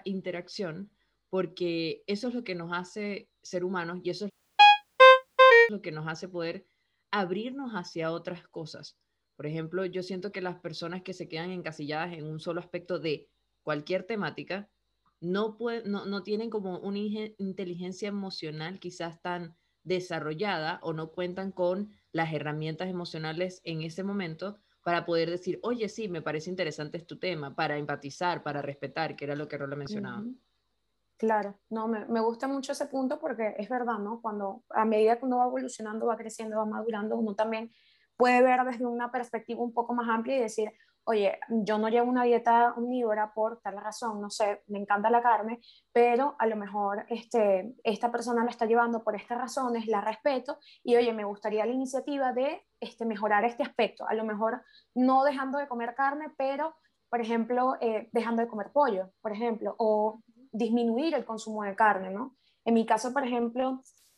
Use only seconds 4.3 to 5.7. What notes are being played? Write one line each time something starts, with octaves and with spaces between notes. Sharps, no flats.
G#5
C5
C5
A#4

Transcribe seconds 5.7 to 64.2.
lo que nos hace poder abrirnos hacia otras cosas. Por ejemplo, yo siento que las personas que se quedan encasilladas en un solo aspecto de cualquier temática no, no, no tienen como una inteligencia emocional quizás tan desarrollada o no cuentan con las herramientas emocionales en ese momento para poder decir, oye, sí, me parece interesante tu tema, para empatizar, para respetar, que era lo que Rola mencionaba. Claro, no, me, me, gusta mucho ese punto porque es verdad, ¿no? Cuando a medida que uno va evolucionando, va creciendo, va madurando, uno también puede ver desde una perspectiva un poco más amplia y decir, oye, yo no llevo una dieta omnívora por tal razón, no sé, me encanta la carne, pero a lo mejor este, esta persona lo está llevando por estas razones, la respeto y oye, me gustaría la iniciativa de este, mejorar este aspecto, a lo mejor no dejando de comer carne, pero, por ejemplo, eh, dejando de comer pollo, por ejemplo, o disminuir el consumo de carne, ¿no? En mi caso, por ejemplo,